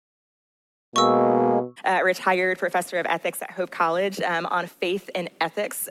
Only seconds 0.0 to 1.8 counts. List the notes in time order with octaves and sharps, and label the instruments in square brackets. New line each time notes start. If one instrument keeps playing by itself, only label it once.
[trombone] B2 [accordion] G#3 A#3 [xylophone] C#6 E6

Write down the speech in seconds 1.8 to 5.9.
retired professor of ethics at Hope College, um, on faith and ethics.